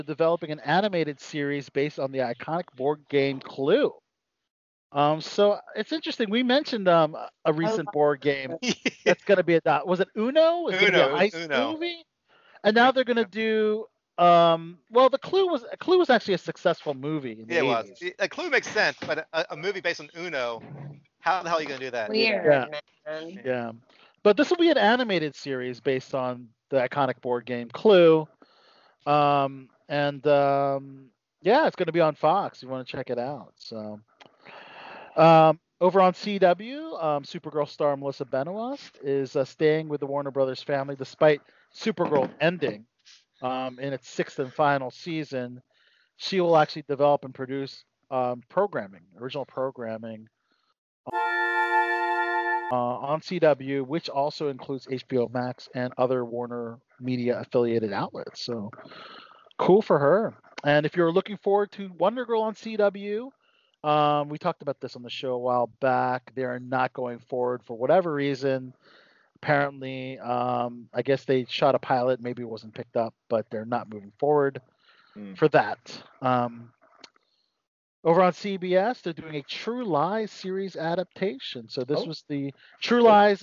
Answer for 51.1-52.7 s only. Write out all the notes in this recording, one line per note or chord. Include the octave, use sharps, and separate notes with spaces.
F4 A#4 A5